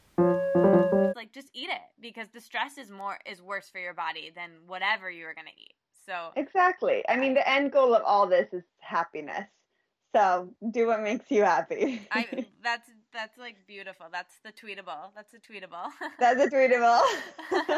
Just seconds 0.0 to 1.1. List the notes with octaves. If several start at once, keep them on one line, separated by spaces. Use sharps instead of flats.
F3 C#5
F3
G3
F3
G3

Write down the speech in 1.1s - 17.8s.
like just eat it because the stress is more is worse for your body than whatever you are going to eat. So Exactly. I mean, the end goal of all this is happiness. So do what makes you happy. I that's that's like beautiful. That's the tweetable. That's a tweetable. That's a tweetable.